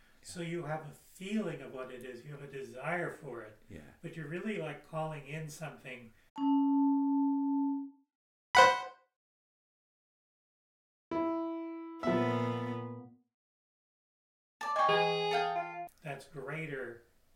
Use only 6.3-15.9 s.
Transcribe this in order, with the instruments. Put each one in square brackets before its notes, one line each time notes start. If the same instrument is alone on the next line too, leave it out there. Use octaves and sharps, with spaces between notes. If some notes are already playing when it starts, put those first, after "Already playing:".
[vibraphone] C#4 A5
[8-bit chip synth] C5 F#5 B5
[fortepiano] E4
[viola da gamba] A#2 B3 [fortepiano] F3 E5
[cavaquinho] D5 A5
[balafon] D#5 C#6 [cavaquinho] G5 G#5
[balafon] E3 [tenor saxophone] G#4
[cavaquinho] A4 F5 G5
[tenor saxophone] F4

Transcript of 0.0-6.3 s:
So you have a feeling of what it is, you have a desire for it, yeah, but you're really like calling in something